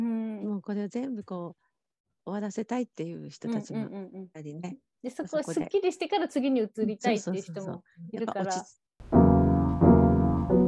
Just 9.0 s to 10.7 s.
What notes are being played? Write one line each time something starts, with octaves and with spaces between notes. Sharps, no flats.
E2 C#3 F#3 A#3 E4
E2 C#3 F#3 A#3 E4
F#3 B3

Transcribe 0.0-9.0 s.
うん、もうこれを全部こう終わらせたいっていう人たちもいたりね。でそこはすっきりしてから次に移りたいっていう人もいるから。